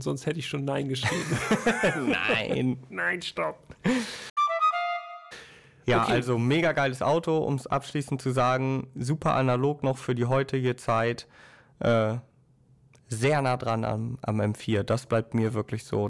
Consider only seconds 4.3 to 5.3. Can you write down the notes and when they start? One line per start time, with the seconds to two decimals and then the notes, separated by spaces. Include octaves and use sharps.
4.37 D6
4.49 E5
4.61 D#6
4.72 F5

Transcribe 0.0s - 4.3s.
sonst hätte ich schon Nein geschrieben. Nein. Nein, stopp.